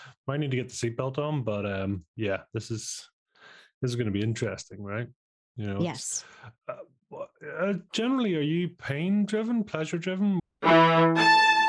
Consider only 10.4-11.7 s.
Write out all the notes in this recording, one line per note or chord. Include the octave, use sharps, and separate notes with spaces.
E3
A5